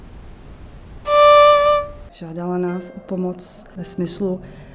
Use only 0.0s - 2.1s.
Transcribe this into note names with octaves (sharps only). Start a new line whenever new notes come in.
D5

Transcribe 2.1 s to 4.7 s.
Žádala nás o pomoc ve smyslu,